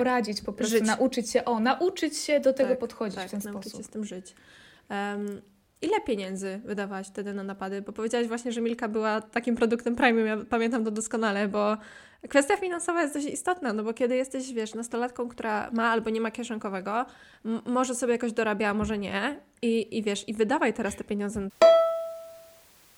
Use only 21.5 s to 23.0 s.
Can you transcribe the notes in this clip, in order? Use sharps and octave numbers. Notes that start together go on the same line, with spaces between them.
E5